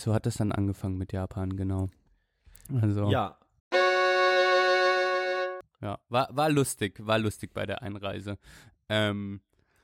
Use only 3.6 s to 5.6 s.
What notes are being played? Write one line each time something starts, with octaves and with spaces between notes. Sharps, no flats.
F#4 C#5